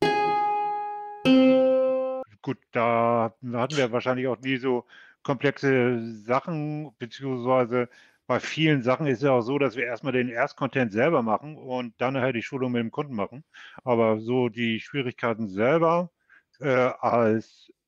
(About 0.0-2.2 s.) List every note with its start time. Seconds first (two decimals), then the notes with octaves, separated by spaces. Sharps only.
0.02 G#4 G#5
1.25 C4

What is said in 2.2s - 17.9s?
gut, da hatten wir wahrscheinlich auch nie so komplexe Sachen, beziehungsweise bei vielen Sachen ist es ja auch so, dass wir erstmal den Erstcontent selber machen und dann nachher die Schulung mit dem Kunden machen. Aber so die Schwierigkeiten selber äh, als